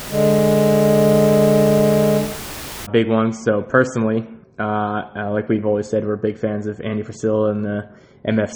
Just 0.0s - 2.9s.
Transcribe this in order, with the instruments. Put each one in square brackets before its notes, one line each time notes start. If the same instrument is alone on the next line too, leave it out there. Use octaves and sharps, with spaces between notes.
[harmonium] D3 G#3